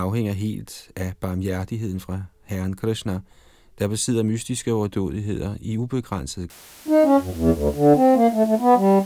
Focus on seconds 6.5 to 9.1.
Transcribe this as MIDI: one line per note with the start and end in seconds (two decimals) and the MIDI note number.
6.88 7.03 63
7.04 7.17 61
7.20 7.30 42
7.33 7.50 40
7.51 7.68 38
7.74 7.93 50
7.95 8.14 60
8.15 8.27 58
8.32 8.43 57
8.46 8.54 57
8.60 8.74 59
8.76 8.98 55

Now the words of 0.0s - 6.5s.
afhænger helt af barmhjertigheden fra Herren Krishna, der besidder mystiske overdådigheder i ubegrænset